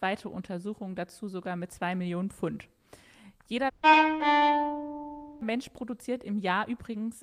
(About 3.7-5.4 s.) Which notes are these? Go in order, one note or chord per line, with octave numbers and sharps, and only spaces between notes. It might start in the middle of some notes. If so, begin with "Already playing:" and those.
D#4
D4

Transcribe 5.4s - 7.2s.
Mensch produziert im Jahr übrigens